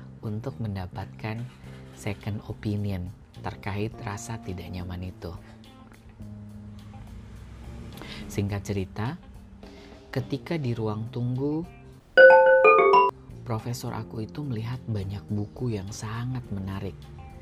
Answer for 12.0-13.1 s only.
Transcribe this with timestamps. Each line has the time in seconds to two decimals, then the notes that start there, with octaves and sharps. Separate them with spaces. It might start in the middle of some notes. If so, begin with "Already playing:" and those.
12.17 C5
12.30 A5
12.46 C5
12.64 A4
12.78 G4
12.93 B5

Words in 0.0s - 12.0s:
untuk mendapatkan second opinion terkait rasa tidak nyaman itu. Singkat cerita, ketika di ruang tunggu,